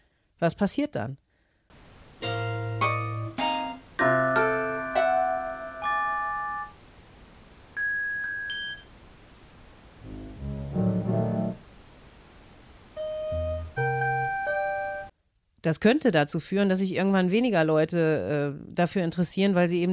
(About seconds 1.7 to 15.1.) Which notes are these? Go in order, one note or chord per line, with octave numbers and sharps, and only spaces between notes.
A2 A#4 C5 F5
D5 D#5 C#6
C4 D#4 F5 G#5 A#5
C3 F4 D6 F#6 G6 A6 A#6
A4 F6 G6 D7
E5 F#5
G#5 D6 A6
G#6
G6
G7
G#1
C#2
F2 A2 D3 D#3 F#3 G3
A#2 D#3 F#3 G3 A3
D#5
E2
C3 A#4 G5
G5
D5 G5